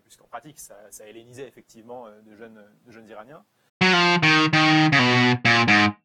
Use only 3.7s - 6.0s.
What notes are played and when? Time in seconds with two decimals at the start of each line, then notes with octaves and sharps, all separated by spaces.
3.81 F#3
3.93 F3
4.23 D#3
4.53 D#3
4.92 C#3
4.99 B2
5.45 A#2
5.68 G#2